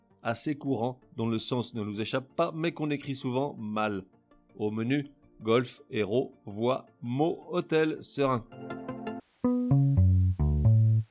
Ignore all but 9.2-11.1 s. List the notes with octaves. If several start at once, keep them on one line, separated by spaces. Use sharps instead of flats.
B3
C#3
F#2
D2
A2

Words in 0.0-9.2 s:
assez courants, dont le sens ne nous échappe pas mais qu'on écrit souvent mal. Au menu, golf, héros, voix, mot, hôtel, serein.